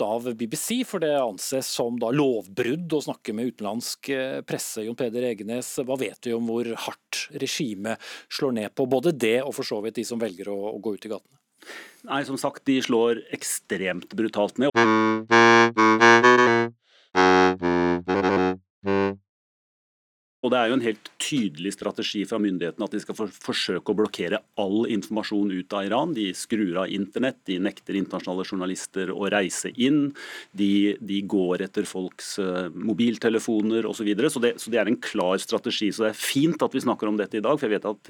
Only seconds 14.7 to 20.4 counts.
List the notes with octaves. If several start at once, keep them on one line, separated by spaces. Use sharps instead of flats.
A#2
A2
A#2
A2
A#2
B2
B2
A#2
F#2
F2
F#2
G2
F#2
G2
F#2
G2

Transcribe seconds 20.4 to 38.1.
og Det er jo en helt tydelig strategi fra myndighetene at de skal for, forsøke å blokkere all informasjon ut av Iran. De skrur av internett, de nekter internasjonale journalister å reise inn. De, de går etter folks uh, mobiltelefoner osv. Så, videre. så, så det er en klar strategi. så Det er fint at vi snakker om dette i dag, for jeg vet at